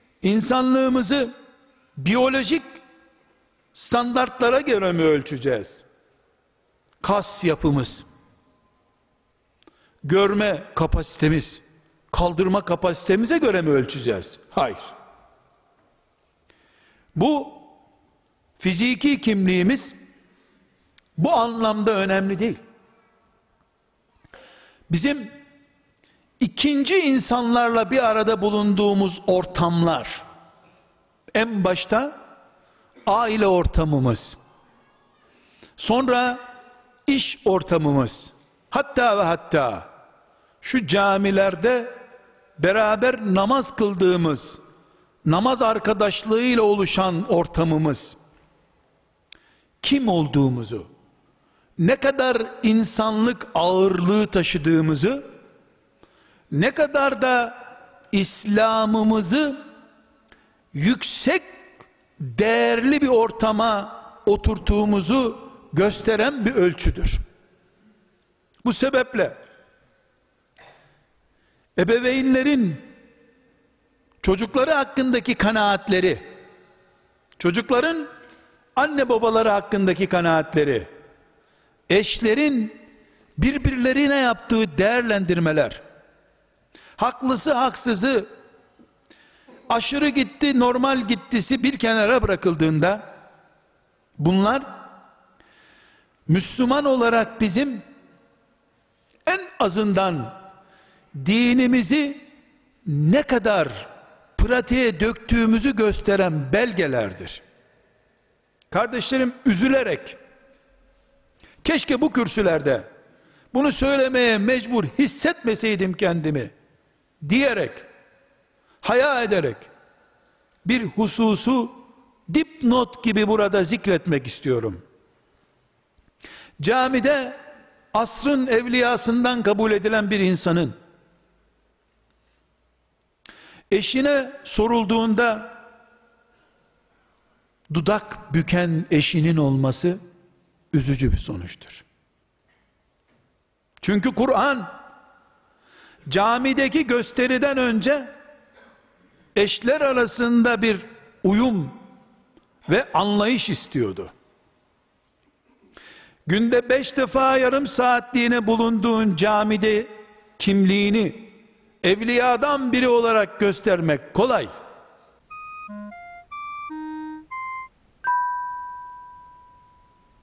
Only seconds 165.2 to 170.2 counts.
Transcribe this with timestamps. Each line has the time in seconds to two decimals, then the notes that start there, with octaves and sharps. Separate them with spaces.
165.31 D#6
165.68 G#3
165.91 F5
166.32 D6
166.70 D#4
167.31 C6
168.04 B5 G6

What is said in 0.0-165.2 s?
insanlığımızı biyolojik standartlara göre mi ölçeceğiz? Kas yapımız, görme kapasitemiz, kaldırma kapasitemize göre mi ölçeceğiz? Hayır. Bu fiziki kimliğimiz bu anlamda önemli değil. Bizim ikinci insanlarla bir arada bulunduğumuz ortamlar en başta aile ortamımız sonra iş ortamımız hatta ve hatta şu camilerde beraber namaz kıldığımız namaz arkadaşlığıyla oluşan ortamımız kim olduğumuzu ne kadar insanlık ağırlığı taşıdığımızı ne kadar da İslam'ımızı yüksek değerli bir ortama oturttuğumuzu gösteren bir ölçüdür. Bu sebeple ebeveynlerin çocukları hakkındaki kanaatleri, çocukların anne babaları hakkındaki kanaatleri, eşlerin birbirlerine yaptığı değerlendirmeler, haklısı haksızı, aşırı gitti normal gittisi bir kenara bırakıldığında, bunlar Müslüman olarak bizim en azından dinimizi ne kadar pratiğe döktüğümüzü gösteren belgelerdir. Kardeşlerim üzülerek keşke bu kürsülerde bunu söylemeye mecbur hissetmeseydim kendimi diyerek haya ederek bir hususu dipnot gibi burada zikretmek istiyorum. Camide asrın evliyasından kabul edilen bir insanın eşine sorulduğunda dudak büken eşinin olması üzücü bir sonuçtur. Çünkü Kur'an camideki gösteriden önce eşler arasında bir uyum ve anlayış istiyordu. Günde beş defa yarım saatliğine bulunduğun camide kimliğini evliyadan biri olarak göstermek kolay.